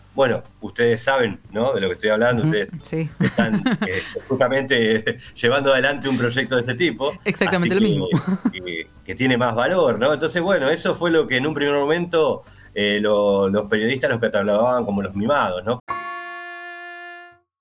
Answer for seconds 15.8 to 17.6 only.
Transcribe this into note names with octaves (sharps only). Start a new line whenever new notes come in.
F4 C#6 C7